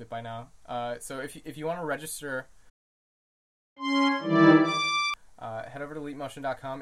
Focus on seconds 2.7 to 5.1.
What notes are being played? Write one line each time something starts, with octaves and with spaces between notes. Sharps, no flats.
C#4 C6
D#3 E3 G3 E4 D5
D6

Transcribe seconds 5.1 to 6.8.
uh, head over to leapmotion.com